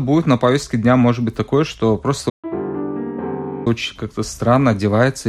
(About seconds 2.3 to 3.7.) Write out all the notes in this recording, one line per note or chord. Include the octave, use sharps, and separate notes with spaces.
E4
E2 D3 G3 F4
D4
A#3
E2 D3 G3 C4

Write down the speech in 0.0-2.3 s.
будет на повестке дня, может быть, такое, что просто